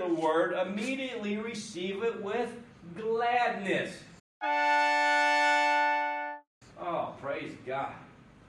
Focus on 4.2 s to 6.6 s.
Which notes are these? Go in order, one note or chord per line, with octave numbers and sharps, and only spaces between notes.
D4 F#5 A5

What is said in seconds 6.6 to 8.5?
Oh, praise God.